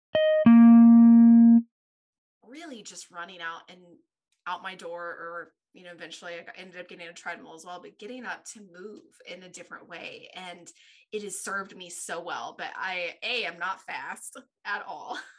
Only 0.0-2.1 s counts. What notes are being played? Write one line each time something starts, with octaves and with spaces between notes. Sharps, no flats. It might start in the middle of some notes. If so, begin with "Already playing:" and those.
D#5
A#3